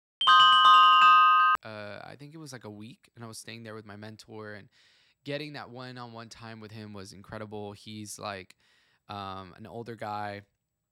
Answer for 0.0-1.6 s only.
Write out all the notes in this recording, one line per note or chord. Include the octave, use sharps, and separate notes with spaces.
G7
C6 D#6 G6 F#7
F#7
F#7
C6 D#6 G6 F#7
F7
F#7
F7
C6 D#6 G6 E7
G6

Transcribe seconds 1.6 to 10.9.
uh, i think it was like a week and i was staying there with my mentor and getting that one-on-one time with him was incredible. He's like um, an older guy